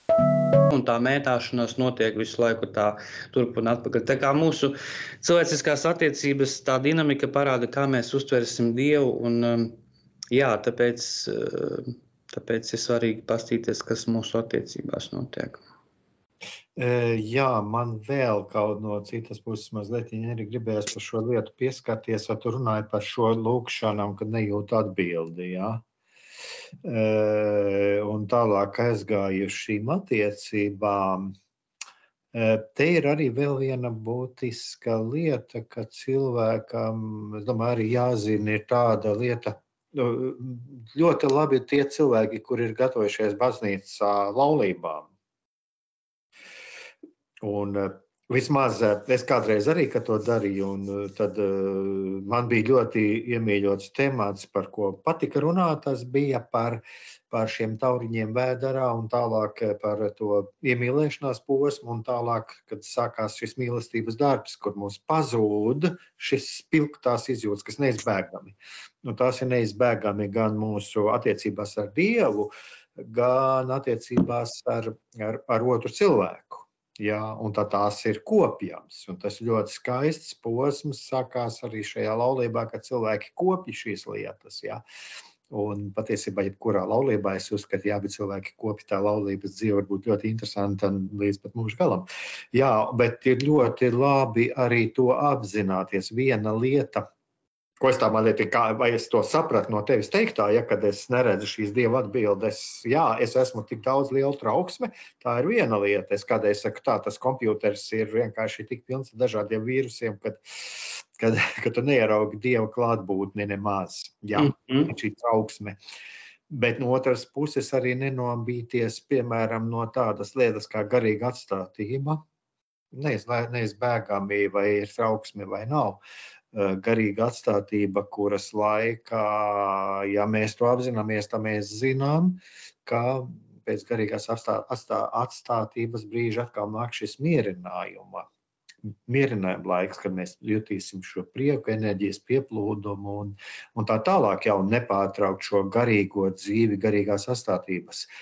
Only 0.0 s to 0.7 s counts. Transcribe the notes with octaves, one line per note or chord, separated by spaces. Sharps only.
E5
D3 F#3 B3
D3 F#3 C#5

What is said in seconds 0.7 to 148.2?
un tā mētāšanās notiek visu laiku tā turp un atpakaļ. Tā kā mūsu cilvēciskās attiecības, tā dinamika parāda, kā mēs uztversim dievu, un jā, tāpēc, tāpēc ir svarīgi pastīties, kas mūsu attiecībās notiek. Jā, man vēl kaut no citas puses mazliet arī gribējās par šo lietu pieskarties, vai tu runāji par šo lūkšanām, kad nejūt atbildi. Jā. Un tālāk aizgāju šīm attiecībām. Te ir arī viena būtiska lieta, ka cilvēkam, es domāju, arī jāzina, ir tāda lieta, ļoti labi tie cilvēki, kur ir gatavojušies baznīcā laulībām. Un, Vismaz es kādreiz arī to darīju, un tad uh, man bija ļoti iemīļots temats, par ko patika runāt. Tas bija par par šiem tauriņiem vēderā un tālāk eh, par to iemīlēšanās posmu un tālāk, kad sākās šis mīlestības darbs, kur mums pazūd šis spilgtās izjūtas, kas neizbēgami. Nu, tās ir neizbēgami gan mūsu attiecībās ar Dievu, gan attiecībās ar, ar, ar otru cilvēku. Jā, un tā tās ir kopjams. Un tas ļoti skaists posms sākās arī šajā laulībā, kad cilvēki kopja šīs lietas. Jā. Un patiesībā, jebkurā laulībā, es uzskatu, ja abi cilvēki kopja tā laulības dzīve, var būt ļoti interesanta līdz pat mūža galam. Jā, bet ir ļoti labi arī to apzināties. Viena lieta, Ko es tā mazliet, kā, vai es to sapratu no tevis teiktā, ja kad es neredzu šīs dieva atbildes, jā, es esmu tik daudz liela trauksme, tā ir viena lieta. Es kādreiz saku, tā tas kompjuters ir vienkārši tik pilns ar dažādiem vīrusiem, kad, kad, kad tu neieraugi dieva klātbūtni nemaz. Jā, mm -hmm. šī trauksme. Bet no otras puses arī nenobīties, piemēram, no tādas lietas kā garīga atstātība. Neiz, neizbēgami, vai ir trauksme vai nav. Garīga atstātība, kuras laikā, ja mēs to apzināmies, tad mēs zinām, ka pēc garīgās atstā, atstā, atstātības brīža atkal nāk šis mierinājuma. Mierinājuma laiks, kad mēs jutīsim šo prieku, enerģijas pieplūdumu un, un tā tālāk, jau nepārtraukt šo garīgo dzīvi, garīgās attīstības